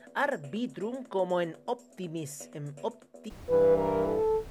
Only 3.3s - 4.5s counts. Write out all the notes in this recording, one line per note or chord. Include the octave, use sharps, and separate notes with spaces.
G2 E3 B4
A#4
A4